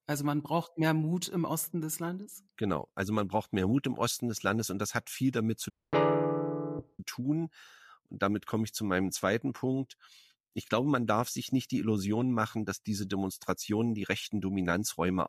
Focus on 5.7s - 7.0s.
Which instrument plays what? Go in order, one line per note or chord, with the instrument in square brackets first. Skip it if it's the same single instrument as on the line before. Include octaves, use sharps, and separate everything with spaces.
[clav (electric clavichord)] D3 E3 G#4 D5 A#5